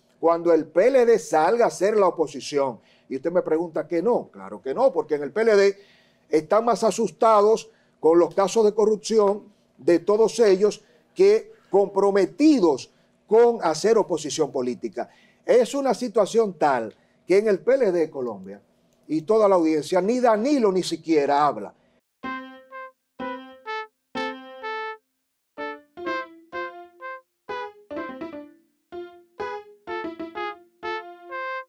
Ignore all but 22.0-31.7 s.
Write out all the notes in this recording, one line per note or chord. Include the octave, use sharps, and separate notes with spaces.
C4 C5
C5
C4 B4
A4
C4 A4
A4
D4 A4
F4
E4 C5
F4 C5
C5
G#4 B4
D4
E4 C5
C4
E4
D4
F4
G#4 B4
F4 A4
E4
E4
F4 G#4
F4 A4
C5